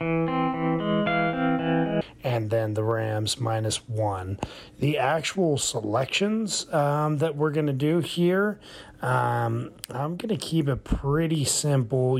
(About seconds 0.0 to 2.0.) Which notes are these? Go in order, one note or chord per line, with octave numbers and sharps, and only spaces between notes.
E3
C4
E3
G#3
E3 F5
C4
E3
G#3